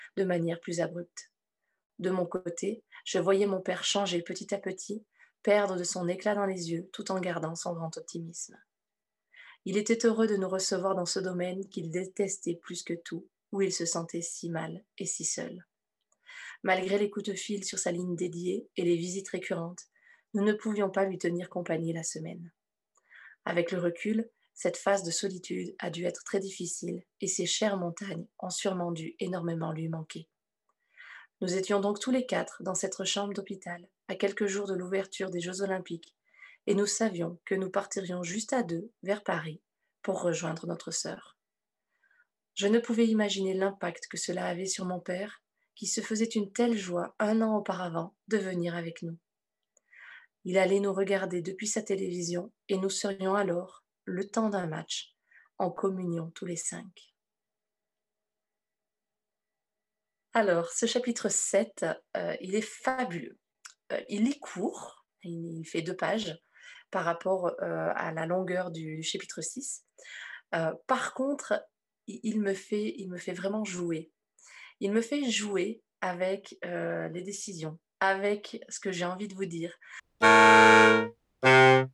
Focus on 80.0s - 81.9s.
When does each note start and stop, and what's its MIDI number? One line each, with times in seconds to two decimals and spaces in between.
80.21 81.02 45
80.21 81.02 57
80.21 81.02 70
81.44 81.76 48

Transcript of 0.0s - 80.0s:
de manière plus abrupte. De mon côté, je voyais mon père changer petit à petit, perdre de son éclat dans les yeux tout en gardant son grand optimisme. Il était heureux de nous recevoir dans ce domaine qu'il détestait plus que tout, où il se sentait si mal et si seul. Malgré les coups de fil sur sa ligne dédiée et les visites récurrentes, nous ne pouvions pas lui tenir compagnie la semaine. Avec le recul, Cette phase de solitude a dû être très difficile et ces chères montagnes ont sûrement dû énormément lui manquer. Nous étions donc tous les quatre dans cette chambre d'hôpital, à quelques jours de l'ouverture des Jeux olympiques, et nous savions que nous partirions juste à deux vers Paris pour rejoindre notre sœur. Je ne pouvais imaginer l'impact que cela avait sur mon père, qui se faisait une telle joie un an auparavant de venir avec nous. Il allait nous regarder depuis sa télévision et nous serions alors, le temps d'un match, en communion tous les cinq. Alors, ce chapitre 7, euh, il est fabuleux. Euh, il est court, il, fait deux pages par rapport euh, à la longueur du chapitre 6. par contre, il, me fait, il me fait vraiment jouer. Il me fait jouer avec les décisions, avec ce que j'ai envie de vous dire,